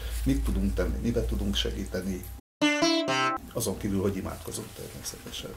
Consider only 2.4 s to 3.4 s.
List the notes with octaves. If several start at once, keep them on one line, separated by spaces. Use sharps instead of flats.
D4
E4
C3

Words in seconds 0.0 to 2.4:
mit tudunk tenni, mibe tudunk segíteni,